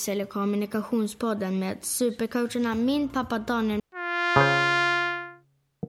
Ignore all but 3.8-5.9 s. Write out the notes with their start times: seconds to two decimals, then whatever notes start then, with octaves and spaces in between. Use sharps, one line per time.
3.95 F4
4.36 C#3 C5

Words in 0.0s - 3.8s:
Sälj och kommunikationspodden med supercoacherna min pappa Daniel